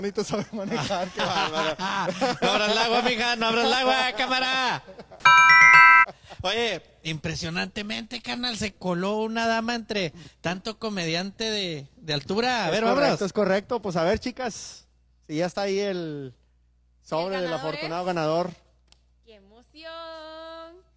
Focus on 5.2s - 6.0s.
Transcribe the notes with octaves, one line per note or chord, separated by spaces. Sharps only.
B5 E6 G6 D7
D7
B6
C7
B5 E6 G6 E7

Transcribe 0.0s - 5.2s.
necesito saber manejar. Qué bárbaro. No abras el agua, mija, no abras el agua, cámara.